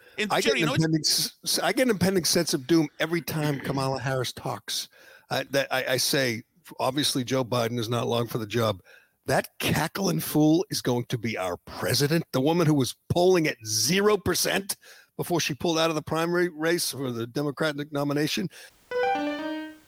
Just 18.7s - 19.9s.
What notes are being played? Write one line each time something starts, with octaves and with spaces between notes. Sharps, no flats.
B4
G5
D4
D5
D#4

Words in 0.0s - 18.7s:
I, Jerry, get you know, I get an impending sense of doom every time Kamala Harris talks. I, that, I, I say, obviously, Joe Biden is not long for the job. That cackling fool is going to be our president. The woman who was polling at 0% before she pulled out of the primary race for the Democratic nomination.